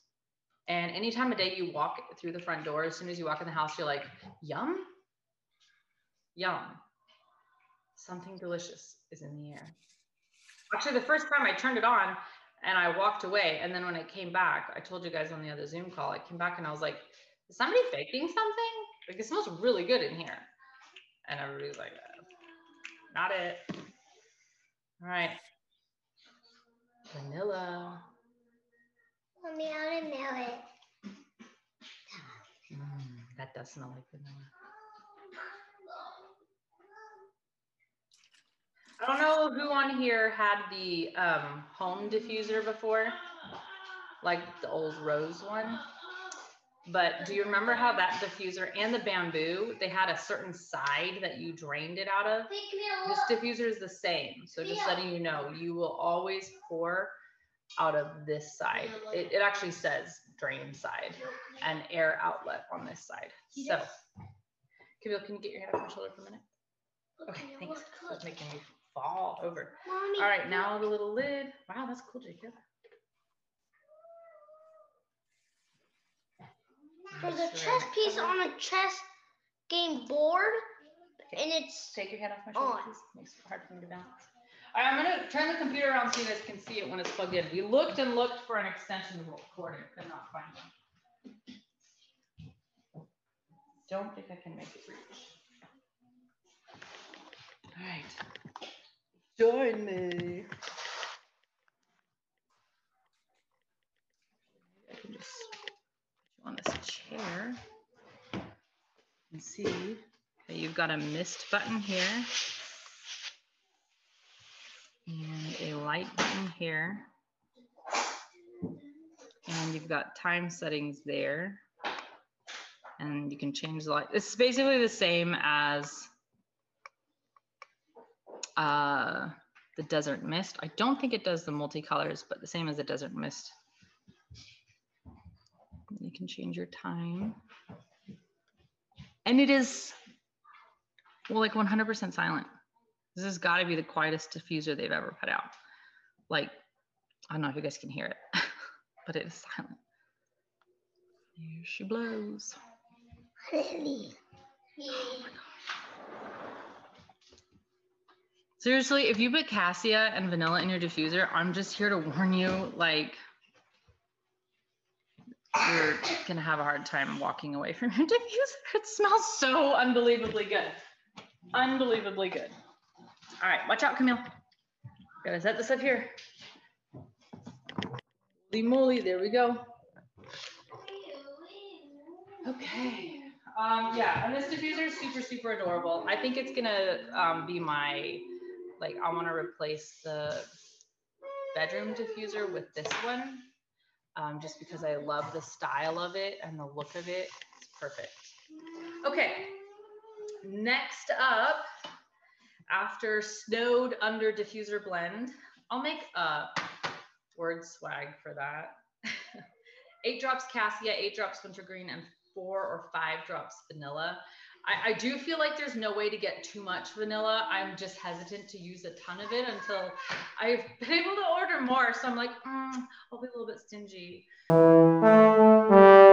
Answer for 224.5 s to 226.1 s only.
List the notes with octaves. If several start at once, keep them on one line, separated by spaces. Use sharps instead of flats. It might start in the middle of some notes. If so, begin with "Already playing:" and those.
Already playing: E3
A3
A3
G3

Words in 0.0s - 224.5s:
And any time of day you walk through the front door, as soon as you walk in the house, you're like, yum, yum. Something delicious is in the air. Actually, the first time I turned it on and I walked away, and then when I came back, I told you guys on the other Zoom call, I came back and I was like, is somebody faking something? Like, it smells really good in here. And everybody's like, not it. All right. Vanilla. Mommy, I want to nail it. Mm, that does smell like vanilla. I don't know who on here had the um, home diffuser before, like the old rose one. But do you remember how that diffuser and the bamboo, they had a certain side that you drained it out of? This diffuser is the same. So just letting you know, you will always pour out of this side. It, it actually says drain side and air outlet on this side. So, Camille, can you get your head off my shoulder for a minute? Okay, thanks. That's making me fall over. All right, now the little lid. Wow, that's cool, Jacob. There's a chess piece on a chess game board, and it's take your head off my shoulder, please. Makes it hard for me to balance. All right, I'm gonna turn the computer around so you guys can see it when it's plugged in. We looked and looked for an extension cord and could not find one. Don't think I can make it reach. All right, join me. I can just on this chair and see that you've got a mist button here and a light button here. And you've got time settings there. And you can change the light. It's basically the same as uh, the Desert Mist. I don't think it does the multicolors, but the same as the Desert Mist. You can change your time. And it is, well, like 100% silent. This has got to be the quietest diffuser they've ever put out. Like, I don't know if you guys can hear it, but it is silent. Here she blows. Oh my Seriously, if you put cassia and vanilla in your diffuser, I'm just here to warn you, like, you're gonna have a hard time walking away from your diffuser. It smells so unbelievably good. Unbelievably good. All right, watch out, Camille. Gotta set this up here. Holy moly, there we go. Okay. Um, yeah, and this diffuser is super, super adorable. I think it's gonna um, be my, like, I wanna replace the bedroom diffuser with this one um, just because I love the style of it and the look of it. It's perfect. Okay, next up, after snowed under diffuser blend, I'll make a word swag for that. eight drops cassia, eight drops wintergreen, and four or five drops vanilla. I, I, do feel like there's no way to get too much vanilla. I'm just hesitant to use a ton of it until I've been able to order more. So I'm like, mm, I'll be a little bit stingy.